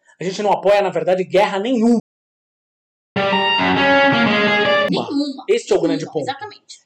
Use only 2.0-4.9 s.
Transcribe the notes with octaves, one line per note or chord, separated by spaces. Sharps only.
G3
A#5
F#2
C#4
A#3
G#3
G#4
D5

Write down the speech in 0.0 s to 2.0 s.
A gente não apoia, na verdade, guerra nenhuma.